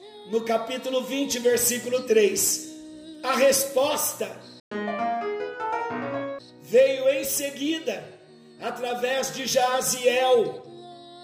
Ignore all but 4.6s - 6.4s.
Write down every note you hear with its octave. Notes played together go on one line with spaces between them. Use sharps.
G#3
D5
A#3
G#4
B4
A4
A#4
B1
C#4
C#5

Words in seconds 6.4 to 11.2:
veio em seguida, através de Jaziel,